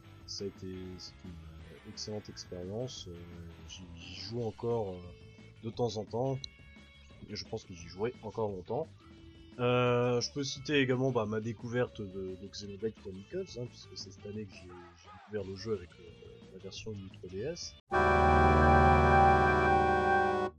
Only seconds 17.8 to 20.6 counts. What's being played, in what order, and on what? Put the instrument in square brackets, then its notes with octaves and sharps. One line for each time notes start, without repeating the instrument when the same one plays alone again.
[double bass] D#2 C#3 [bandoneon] G#2 G3 F#4 [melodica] E4 D5 [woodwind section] G5